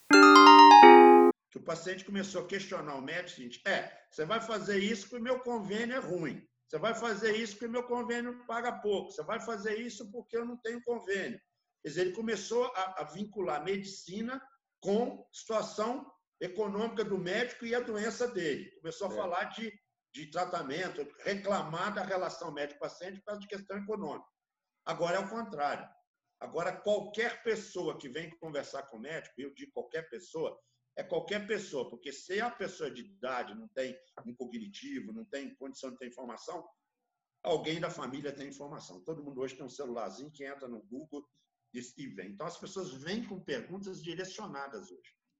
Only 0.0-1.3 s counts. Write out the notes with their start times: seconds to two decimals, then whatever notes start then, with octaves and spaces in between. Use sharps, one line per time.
0.11 D4 G4 F6
0.23 D#6
0.36 C6
0.47 A#5
0.59 A#5
0.71 G#5
0.82 C4 F4 G#4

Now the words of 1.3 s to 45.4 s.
que o paciente começou a questionar o médico seguinte: é, você vai fazer isso porque meu convênio é ruim. Você vai fazer isso porque meu convênio paga pouco. Você vai fazer isso porque eu não tenho convênio. Quer dizer, ele começou a, a vincular medicina com situação econômica do médico e a doença dele. Começou a é. falar de, de tratamento, reclamar da relação médico-paciente por causa de questão econômica. Agora é o contrário. Agora, qualquer pessoa que vem conversar com o médico, eu digo qualquer pessoa, é qualquer pessoa, porque se a pessoa de idade não tem um cognitivo, não tem condição de ter informação, alguém da família tem informação. Todo mundo hoje tem um celularzinho que entra no Google e vem. Então, as pessoas vêm com perguntas direcionadas hoje.